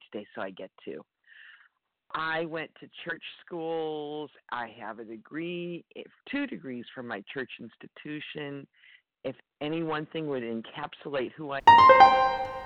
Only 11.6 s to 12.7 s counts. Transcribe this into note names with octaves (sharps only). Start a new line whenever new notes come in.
A#5
C6
C5
G5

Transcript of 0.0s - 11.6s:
today, so I get to. I went to church schools. I have a degree, two degrees from my church institution. If any one thing would encapsulate who I